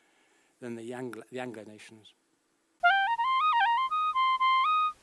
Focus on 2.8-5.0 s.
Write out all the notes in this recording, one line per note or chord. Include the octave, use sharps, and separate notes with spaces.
F5
G5
A#5
A#5
C6
D#6
A#5
G5
A#5
C6
D#6
C6
C6
D#6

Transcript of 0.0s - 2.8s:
than the, Anglo, the Anglo nations.